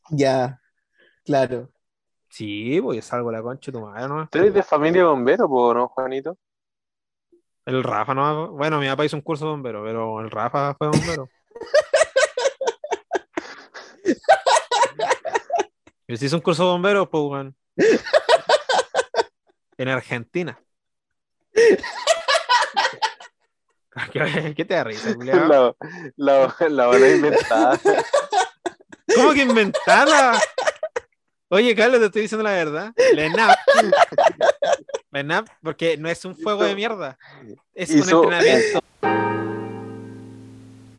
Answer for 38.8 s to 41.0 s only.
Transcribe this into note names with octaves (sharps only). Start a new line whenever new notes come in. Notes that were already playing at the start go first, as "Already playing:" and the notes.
A2 G3 C4 G#4 G5 A#5